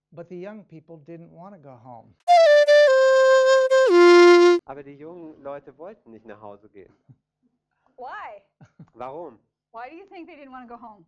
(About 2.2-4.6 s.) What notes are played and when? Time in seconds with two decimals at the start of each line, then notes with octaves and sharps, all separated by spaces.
2.28 F5
2.37 E5
2.46 D5
2.67 D5
2.88 C5
3.70 C5
3.90 F4